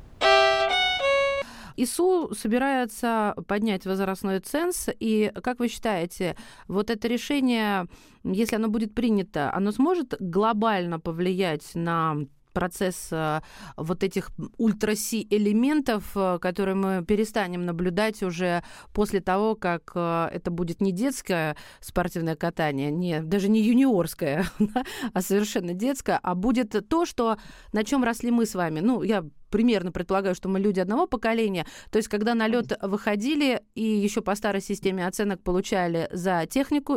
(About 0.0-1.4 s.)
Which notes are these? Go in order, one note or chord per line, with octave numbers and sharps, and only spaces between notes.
G4 E5
F#5
C#5